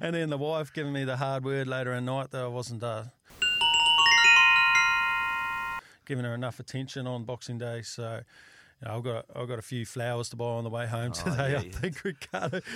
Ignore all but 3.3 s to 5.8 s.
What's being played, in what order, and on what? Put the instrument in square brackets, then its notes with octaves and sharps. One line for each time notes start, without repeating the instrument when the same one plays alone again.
[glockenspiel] F#6 F7
A#5 F#7
F7
A#5
F#7
C#6 F7
A#6
C7
F6
D#7
C6
F6
F6 C7